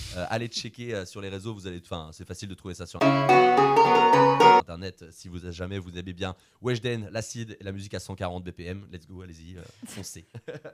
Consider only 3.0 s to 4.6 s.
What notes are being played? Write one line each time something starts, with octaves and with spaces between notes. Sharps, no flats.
C#3 E4
F#3 B3 F#4
C#3 G#4
A#4
F#3 B3
A#4
C#3 B4
F#3 B3 A#4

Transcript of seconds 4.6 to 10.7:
internet. Si vous jamais vous aimez bien Weshden, l'acide et la musique à 140 BPM, let's go, allez-y, foncez.